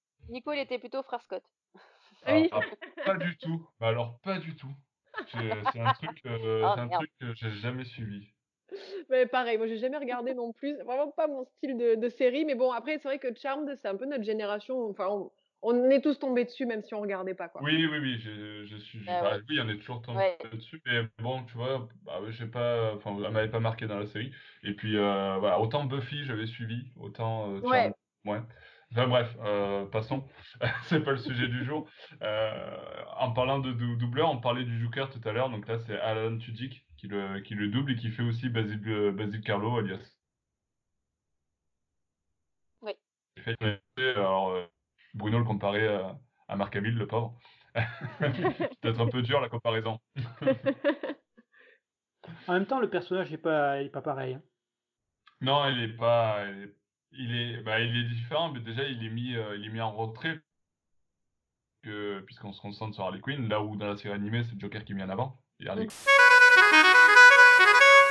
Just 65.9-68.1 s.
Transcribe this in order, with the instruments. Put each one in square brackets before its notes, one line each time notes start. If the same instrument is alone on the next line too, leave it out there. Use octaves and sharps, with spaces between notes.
[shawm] C#5
B4
B4
B4
B4
F#4
G#4
D#4
F#4
B4
G#4
B4
C#5
B4
F#4
G#4
B4
C#5